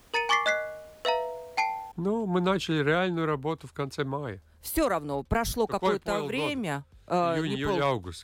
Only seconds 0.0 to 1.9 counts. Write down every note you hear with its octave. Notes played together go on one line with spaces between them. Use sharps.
A#4 A#5 A6 C#7 D#7
G#5 C#6 D6 A6 B6 C7
D#5 F#6 B6 C7
B4 E5 F5 A#5
G5 A5 C7 D7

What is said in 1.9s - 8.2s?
Но мы начали реальную работу в конце мая. Все равно прошло какое-то время. э, Июнь, июль, пол- август.